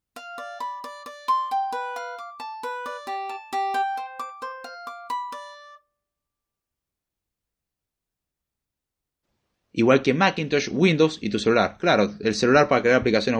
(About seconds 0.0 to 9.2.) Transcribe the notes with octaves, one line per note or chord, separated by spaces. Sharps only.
F5
D5
B5
D5
D5
C6
G5
B4
F5
D6
A5
B4
D5
G4
A5
G4
G5
C5
D6
C5
F5
D6
B5
D5